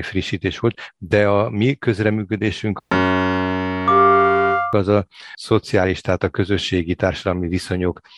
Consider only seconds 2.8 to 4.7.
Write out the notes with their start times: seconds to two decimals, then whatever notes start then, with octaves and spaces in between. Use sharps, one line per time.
2.91 F#2
3.88 G4 F5 D6